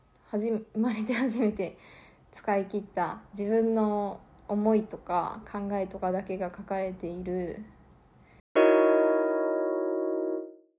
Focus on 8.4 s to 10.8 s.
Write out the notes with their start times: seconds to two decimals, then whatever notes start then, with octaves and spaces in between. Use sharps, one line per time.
8.55 D#4 E4 F#4 A#4 C#5 D#5